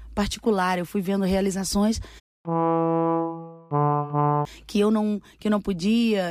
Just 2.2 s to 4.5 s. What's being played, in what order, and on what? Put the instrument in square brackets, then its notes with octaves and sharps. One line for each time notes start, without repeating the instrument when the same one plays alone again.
[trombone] E3
D3
D3